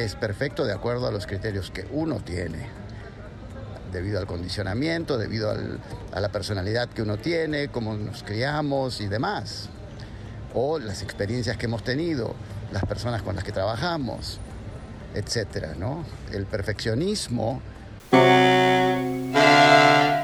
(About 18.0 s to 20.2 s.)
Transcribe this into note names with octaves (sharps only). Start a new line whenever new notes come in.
C3 F#3 F#4 C#7
D3 E5 F5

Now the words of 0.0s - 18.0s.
es perfecto de acuerdo a los criterios que uno tiene, debido al condicionamiento, debido a la personalidad que uno tiene, cómo nos criamos y demás, o las experiencias que hemos tenido, las personas con las que trabajamos, etcétera, ¿no? El perfeccionismo